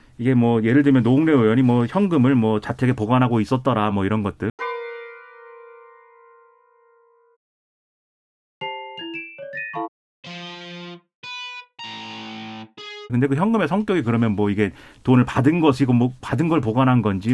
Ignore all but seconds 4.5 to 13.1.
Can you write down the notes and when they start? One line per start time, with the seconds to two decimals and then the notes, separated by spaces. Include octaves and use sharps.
4.59 A#4 B4 C6 D6
8.61 G4 C5 A5 C7 F7
8.97 E4 G#6 F7
9.14 D7 E7
9.38 C#5 D5
9.53 A6 A#6 D#7
9.73 E4 A4 F5 A5 B5 C#6
10.24 F3 C5
11.24 B4
11.79 A2 A#5
12.78 G#4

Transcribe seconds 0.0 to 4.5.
이게 뭐 예를 들면 노웅래 의원이 뭐 현금을 뭐 자택에 보관하고 있었더라 뭐 이런 것들.